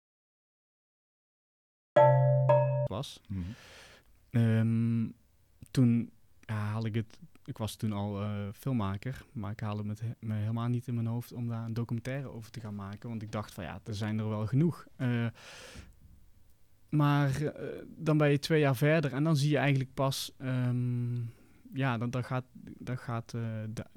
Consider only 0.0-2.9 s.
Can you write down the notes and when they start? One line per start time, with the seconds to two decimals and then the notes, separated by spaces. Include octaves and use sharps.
1.96 C3 D5 F5 A5
2.49 D5 A#5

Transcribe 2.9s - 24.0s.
was. Ehm, toen ja, haalde ik het. Ik was toen al eh, filmmaker, maar ik haalde het he- me helemaal niet in mijn hoofd om daar een documentaire over te gaan maken. Want ik dacht van ja, er zijn er wel genoeg. Eh, maar eh, dan ben je twee jaar verder en dan zie je eigenlijk pas. ehm, ja, dan, dan gaat. Dan, gaat de,